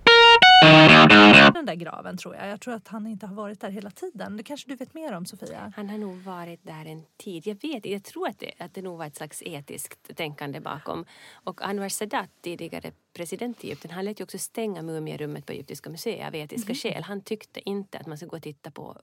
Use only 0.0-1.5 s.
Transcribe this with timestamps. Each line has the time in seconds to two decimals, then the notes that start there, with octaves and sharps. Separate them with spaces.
0.07 A#4
0.43 F#5
0.62 D#3
0.88 D#2
1.10 G#2
1.33 C#2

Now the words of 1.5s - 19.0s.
den där graven tror jag. Jag tror att han inte har varit där hela tiden. Det kanske du vet mer om Sofia? Han har nog varit där en tid. Jag vet Jag tror att det, att det nog var ett slags etiskt tänkande bakom. Och Anwar Sadat, tidigare president i Egypten, han lät ju också stänga mumierummet på Egyptiska museet av etiska skäl. Han tyckte inte att man ska gå och titta på,